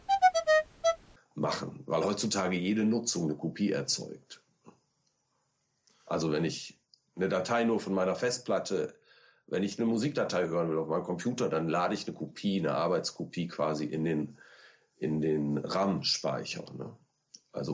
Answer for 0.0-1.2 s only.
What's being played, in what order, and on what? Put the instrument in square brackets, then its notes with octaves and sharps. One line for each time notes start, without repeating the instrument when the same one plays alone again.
[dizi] G5
F#5
E5
D#5
E5